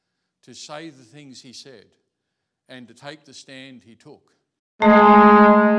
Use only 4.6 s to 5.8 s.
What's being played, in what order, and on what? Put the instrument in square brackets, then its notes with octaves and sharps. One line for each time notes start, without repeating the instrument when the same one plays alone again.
[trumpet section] G#3 [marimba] A3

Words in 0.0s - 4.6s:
to say the things he said and to take the stand he took.